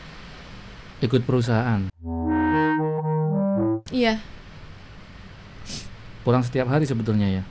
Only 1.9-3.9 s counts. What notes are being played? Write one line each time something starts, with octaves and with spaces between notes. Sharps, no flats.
E2
D#4
D#3
D#3
D#3
G3
A2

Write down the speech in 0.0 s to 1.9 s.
Ikut perusahaan.